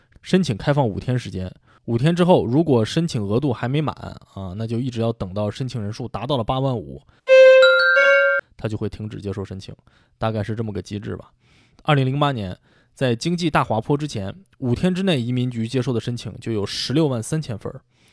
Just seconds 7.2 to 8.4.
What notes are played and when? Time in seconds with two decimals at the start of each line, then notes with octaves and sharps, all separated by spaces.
7.28 C5
7.62 F6
7.79 G6
7.96 C#5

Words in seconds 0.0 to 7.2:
申请开放五天时间，五天之后如果申请额度还没满啊，那就一直要等到申请人数达到了八万五，